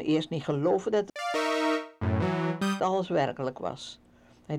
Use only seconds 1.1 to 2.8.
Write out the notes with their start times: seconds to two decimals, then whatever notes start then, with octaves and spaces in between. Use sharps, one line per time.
1.16 D5 F5
1.34 D#4 A#4 E5 C#6
2.01 F#2 A2
2.20 E3 F#3
2.61 G3 D#6 G6